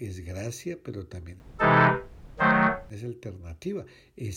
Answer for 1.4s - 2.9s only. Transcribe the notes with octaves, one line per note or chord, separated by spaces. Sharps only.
C3 E3 G#3 D#4 A4
D#3 F#3 A3 C5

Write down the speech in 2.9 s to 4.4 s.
es alternativa, es